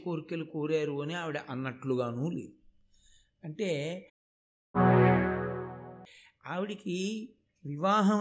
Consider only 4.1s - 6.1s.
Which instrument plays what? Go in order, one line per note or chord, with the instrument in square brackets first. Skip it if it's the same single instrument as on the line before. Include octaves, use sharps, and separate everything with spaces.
[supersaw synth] E2 B2 F#3